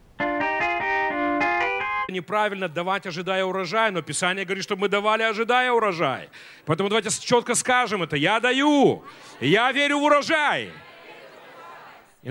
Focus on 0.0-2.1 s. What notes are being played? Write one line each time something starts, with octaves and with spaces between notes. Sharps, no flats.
D4 F4
D#4 G4
F4 G#4
D#4 G4
D4 F4
F4 G#4
G4 B4
G#4 C5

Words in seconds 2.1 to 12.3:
неправильно давать, ожидая урожая, но Писание говорит, что мы давали, ожидая урожай. Поэтому давайте четко скажем это. Я даю, я верю в урожай. И,